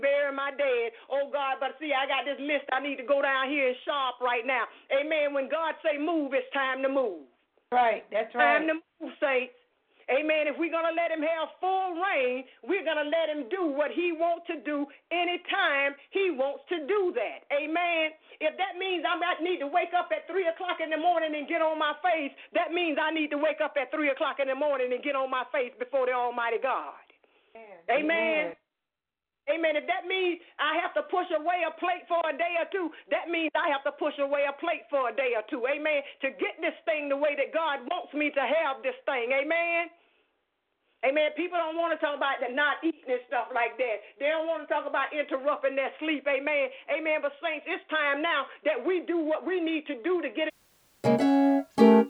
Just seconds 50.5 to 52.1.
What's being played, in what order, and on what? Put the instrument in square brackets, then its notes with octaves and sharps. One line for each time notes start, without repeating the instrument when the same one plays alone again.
[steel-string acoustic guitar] C#3 G#3 A#3
[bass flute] C#4 [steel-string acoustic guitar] C#5 E5 F#5
[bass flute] A3 [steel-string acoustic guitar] C#4 G4 A#4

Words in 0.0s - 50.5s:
bury my dead. Oh, God, but see, I got this list I need to go down here and shop right now. Amen. When God say move, it's time to move. Right. That's right. Time to move, saints. Amen. If we're going to let him have full reign, we're going to let him do what he wants to do anytime he wants to do that. Amen. If that means I might need to wake up at 3 o'clock in the morning and get on my face, that means I need to wake up at 3 o'clock in the morning and get on my face before the Almighty God. Amen. Amen. If that means I have to push away a plate for a day or two, that means I have to push away a plate for a day or two. Amen. To get this thing the way that God wants me to have this thing. Amen. Amen. People don't want to talk about the not eating and stuff like that. They don't want to talk about interrupting their sleep. Amen. Amen. But saints, it's time now that we do what we need to do to get